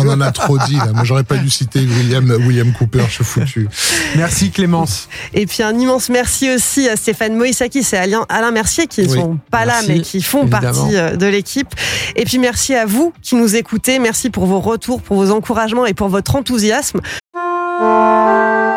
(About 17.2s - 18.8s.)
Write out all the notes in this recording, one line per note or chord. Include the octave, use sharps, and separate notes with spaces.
F4
A3
G4